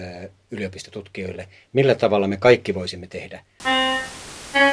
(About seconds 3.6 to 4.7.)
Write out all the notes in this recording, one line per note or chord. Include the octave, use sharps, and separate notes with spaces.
C4
C#4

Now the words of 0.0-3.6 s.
yliopistotutkijoille? Millä tavalla me kaikki voisimme tehdä